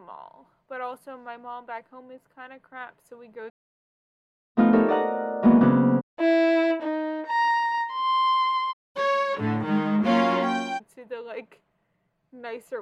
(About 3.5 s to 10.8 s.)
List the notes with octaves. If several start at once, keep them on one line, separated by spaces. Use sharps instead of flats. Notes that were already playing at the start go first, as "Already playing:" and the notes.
F3 A3 B3 D#4 F4
D#4 G4 A4 A#4 C#5 E5
D5 D#5 F#5 A#5 F#6
D#3 E3 F#3 G#3 A#3 B3
C#3 F#3 B3 C4 D6 F#6
E4
D#4
A#5
C6
C#5
A2 D3
D#3 G#3
F#3 A#3 C#4 F4 F5
G5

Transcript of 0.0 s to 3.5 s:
mall. But also my mall back home is kind of crap, so we go